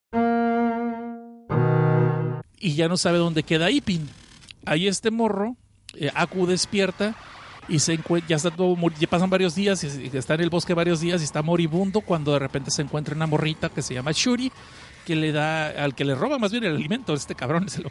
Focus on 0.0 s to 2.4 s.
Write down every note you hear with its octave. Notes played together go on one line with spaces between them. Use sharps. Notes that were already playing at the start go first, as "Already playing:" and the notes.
A#3
B2 D#3